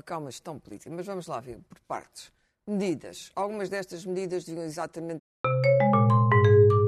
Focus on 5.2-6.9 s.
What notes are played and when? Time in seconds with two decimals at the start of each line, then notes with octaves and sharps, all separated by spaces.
5.44 C3
5.64 C#5
5.80 G#3
5.93 A#2
6.10 C6
6.32 G#2
6.45 G#4
6.70 D6